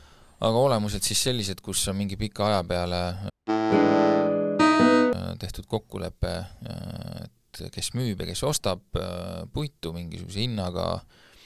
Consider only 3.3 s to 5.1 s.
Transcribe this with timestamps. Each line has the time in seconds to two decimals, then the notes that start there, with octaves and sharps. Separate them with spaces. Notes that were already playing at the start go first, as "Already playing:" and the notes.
3.48 A2
3.70 E3 G#3 D4
4.59 D#4 E4
4.79 B3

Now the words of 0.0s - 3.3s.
aga olemuselt siis sellised, kus on mingi pika aja peale